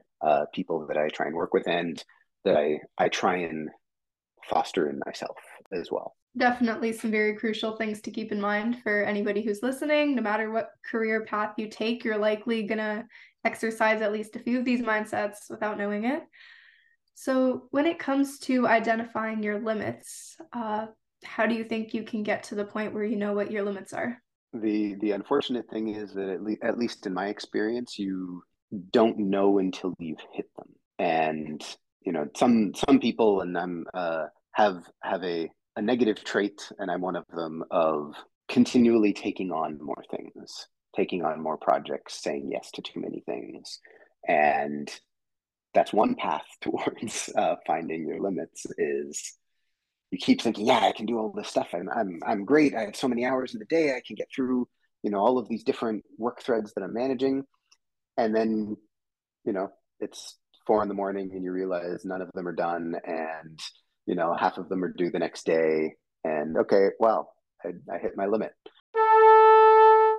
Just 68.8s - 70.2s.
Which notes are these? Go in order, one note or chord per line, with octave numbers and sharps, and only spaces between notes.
A4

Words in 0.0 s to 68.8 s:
uh, people that I try and work with and that I I try and foster in myself as well. Definitely some very crucial things to keep in mind for anybody who's listening. No matter what career path you take, you're likely going to exercise at least a few of these mindsets without knowing it. So, when it comes to identifying your limits, uh, how do you think you can get to the point where you know what your limits are? The the unfortunate thing is that at, le- at least in my experience, you don't know until you've hit them. And you know, some some people, and I'm uh, have have a a negative trait, and I'm one of them of continually taking on more things taking on more projects, saying yes to too many things. And that's one path towards uh, finding your limits is you keep thinking, yeah, I can do all this stuff. I'm, I'm, I'm great. I have so many hours in the day. I can get through, you know, all of these different work threads that I'm managing. And then, you know, it's four in the morning and you realize none of them are done. And, you know, half of them are due the next day. And okay, well, I, I hit my limit.